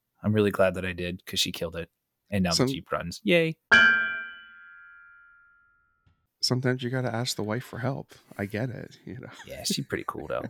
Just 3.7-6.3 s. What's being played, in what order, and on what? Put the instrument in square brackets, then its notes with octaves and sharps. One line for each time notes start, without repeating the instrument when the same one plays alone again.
[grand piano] F6 G6 G#6 D7 F#7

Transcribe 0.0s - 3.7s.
I'm really glad that I did because she killed it, and now Some- the Jeep runs. Yay!